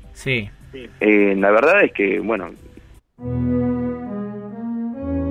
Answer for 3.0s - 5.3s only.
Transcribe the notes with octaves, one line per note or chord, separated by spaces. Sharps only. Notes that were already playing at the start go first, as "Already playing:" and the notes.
E2 B2 B3
G#3
A#3
E2 C#4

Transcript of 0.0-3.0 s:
Sí. Eh, la verdad es que, bueno,